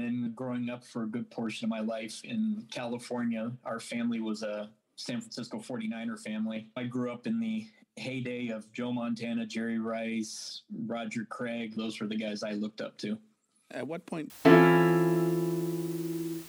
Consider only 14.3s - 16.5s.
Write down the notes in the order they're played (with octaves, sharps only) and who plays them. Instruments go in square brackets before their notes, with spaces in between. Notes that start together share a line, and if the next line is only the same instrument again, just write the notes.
[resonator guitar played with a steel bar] E3 C4 C#4 E4 F4 A4